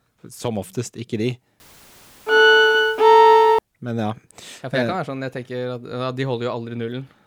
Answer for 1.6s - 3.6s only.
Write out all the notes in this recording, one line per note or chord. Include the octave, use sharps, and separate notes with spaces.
A4 F#6
A4 A#5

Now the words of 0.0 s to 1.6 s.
Som oftest, ikke de.